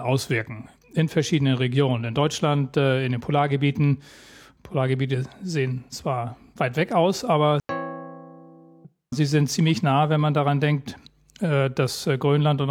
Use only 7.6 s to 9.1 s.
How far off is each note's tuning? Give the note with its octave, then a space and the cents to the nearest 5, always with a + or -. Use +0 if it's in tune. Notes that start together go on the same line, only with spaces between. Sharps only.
E3 +0 C4 +0 C#5 -10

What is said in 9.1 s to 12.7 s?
sie sind ziemlich nah, wenn man daran denkt, dass Grönland und